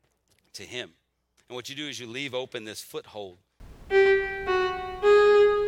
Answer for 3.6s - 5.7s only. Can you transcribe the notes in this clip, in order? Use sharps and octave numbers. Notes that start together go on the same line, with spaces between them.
G4
F#4
G#4